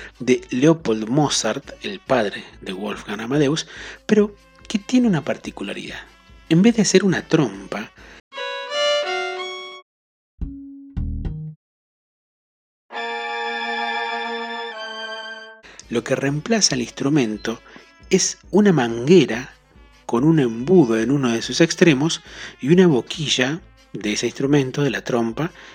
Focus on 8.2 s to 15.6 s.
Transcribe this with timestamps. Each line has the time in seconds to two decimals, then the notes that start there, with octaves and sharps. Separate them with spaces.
8.32 B4 C#5
8.68 D5 F5
9.04 F#4 F5
9.38 C#6
10.41 C#4
10.97 D#1
11.25 D#3
12.93 A#3 G#5 A6 D7
14.74 A3 G6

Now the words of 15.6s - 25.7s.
lo que reemplaza el instrumento es una manguera con un embudo en uno de sus extremos y una boquilla de ese instrumento, de la trompa,